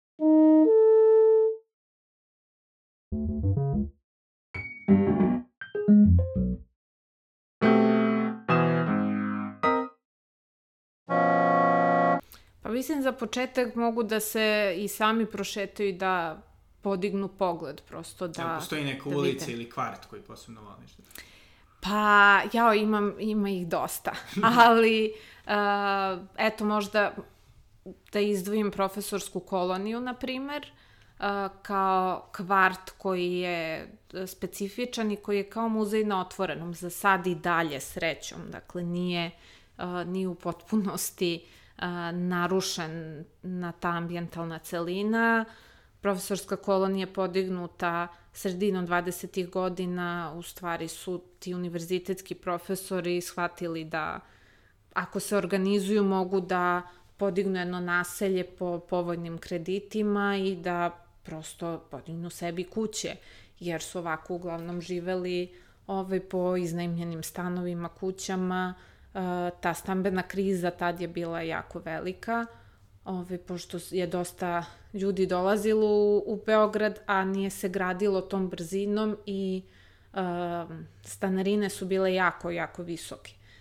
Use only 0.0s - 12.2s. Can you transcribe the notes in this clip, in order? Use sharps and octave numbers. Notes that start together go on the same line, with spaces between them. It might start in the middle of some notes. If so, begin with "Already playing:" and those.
D#4
A4
D2
D2
G2
C#3
C#2
C#7
G2
D2
B1
G6
G#4
G#3
F2
C5
B1
B2 A3 C4 G4 G6
B2 E3 C5 G#5 D#6 E7
G#2 C4
C4 A#4 D#5 D#6 B6
B2 F3 C#4